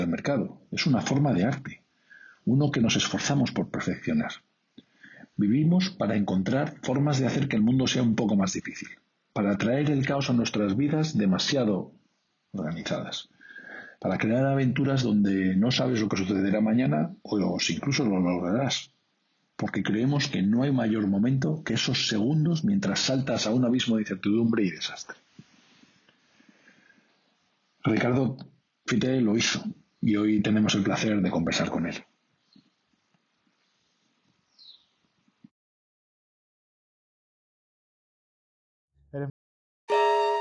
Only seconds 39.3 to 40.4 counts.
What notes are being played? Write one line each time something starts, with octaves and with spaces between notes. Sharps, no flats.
G#4 D5 E5 A#5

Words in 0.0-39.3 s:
el mercado, es una forma de arte, uno que nos esforzamos por perfeccionar. Vivimos para encontrar formas de hacer que el mundo sea un poco más difícil, para traer el caos a nuestras vidas demasiado organizadas, para crear aventuras donde no sabes lo que sucederá mañana o incluso lo lograrás, porque creemos que no hay mayor momento que esos segundos mientras saltas a un abismo de incertidumbre y desastre. Ricardo Fite lo hizo y hoy tenemos el placer de conversar con él. ¿Eres